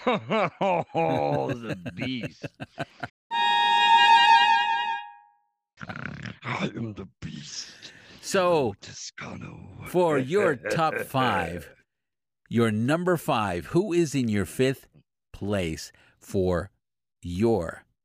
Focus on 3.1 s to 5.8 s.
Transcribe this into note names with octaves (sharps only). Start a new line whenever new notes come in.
G#5 A#5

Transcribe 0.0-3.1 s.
oh, the beast.